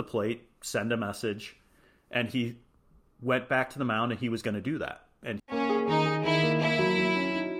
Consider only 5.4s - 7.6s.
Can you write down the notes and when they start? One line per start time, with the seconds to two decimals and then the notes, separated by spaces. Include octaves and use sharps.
5.51 A#3 C#4
5.69 G#4
5.87 D#3 D#4
6.05 G#4
6.24 D#3 E4
6.43 A#3
6.61 A#3 E4
6.79 F#3
6.98 F#3
7.16 C#4
7.33 D#4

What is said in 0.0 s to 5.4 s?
plate, send a message." And he went back to the mound, and he was going to do that. And